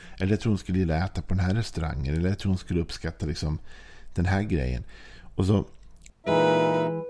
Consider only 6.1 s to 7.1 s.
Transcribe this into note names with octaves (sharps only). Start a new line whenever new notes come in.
A#2 E3 G#3 D#4 B4 E5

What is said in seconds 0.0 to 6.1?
Eller jag tror hon skulle gilla att äta på den här restaurangen. Eller jag tror hon skulle uppskatta liksom den här grejen. Och så